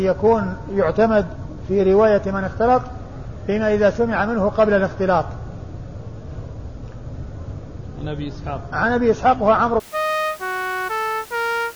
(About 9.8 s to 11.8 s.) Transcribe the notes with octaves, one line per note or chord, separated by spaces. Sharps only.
D#5
F#4
A4
A#4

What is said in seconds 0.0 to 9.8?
يكون يعتمد في رواية من اختلط فيما إذا سمع منه قبل الاختلاط. عن أبي إسحاق. عن أبي إسحاق هو عمرو